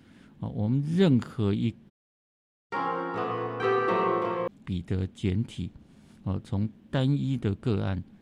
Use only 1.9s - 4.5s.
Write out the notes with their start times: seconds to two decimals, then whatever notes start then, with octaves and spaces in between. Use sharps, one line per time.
2.72 F3 C4 C#4 A#4
3.14 A#2 A3 B3
3.60 B3 G4 A4 G5
3.88 A#2 F3 F#3 A3
4.22 F3 A#3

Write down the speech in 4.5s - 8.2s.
笔的简体啊，从单一的个案，